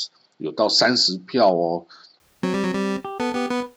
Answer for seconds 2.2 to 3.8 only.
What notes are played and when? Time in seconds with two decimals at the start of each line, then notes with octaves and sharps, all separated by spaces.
2.43 F#3 C4
2.54 G3
2.64 F#3
2.74 G3
3.05 G4
3.20 B3 A4
3.35 B3 G4
3.50 B3 B4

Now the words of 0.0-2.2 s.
有到三十票哦。